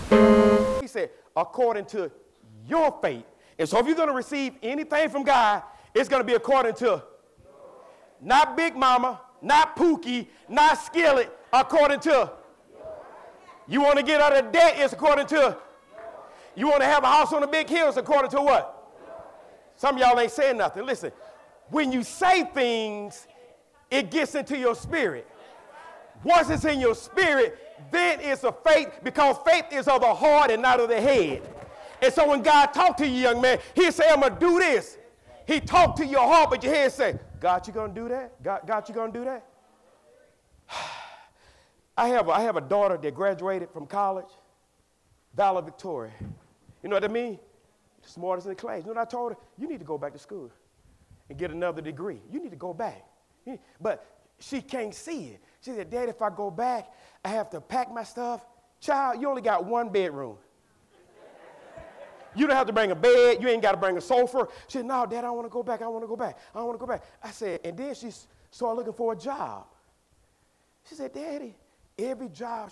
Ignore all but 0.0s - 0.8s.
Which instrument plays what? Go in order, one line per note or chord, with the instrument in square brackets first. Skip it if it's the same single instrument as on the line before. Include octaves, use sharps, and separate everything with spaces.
[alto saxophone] G#3 [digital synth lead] A3 [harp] C5